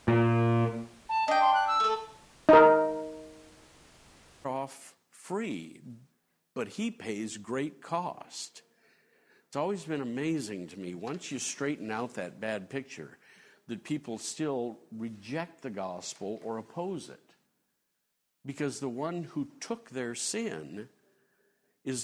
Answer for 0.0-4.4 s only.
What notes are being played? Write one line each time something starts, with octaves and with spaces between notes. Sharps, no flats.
A#2
A5
D4 D#5 G5
C6
F#6
E6
A3 A4
D#4 A#4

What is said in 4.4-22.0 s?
off free, but he pays great cost. It's always been amazing to me, once you straighten out that bad picture, that people still reject the gospel or oppose it. Because the one who took their sin is